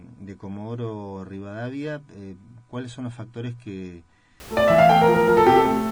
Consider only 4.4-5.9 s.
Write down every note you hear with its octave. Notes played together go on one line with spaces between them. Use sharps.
A3
D5
E3 E5
F5
A3 G5
A#4
F3
A#4
F3 A#4
A4
C3 G4
A4
A3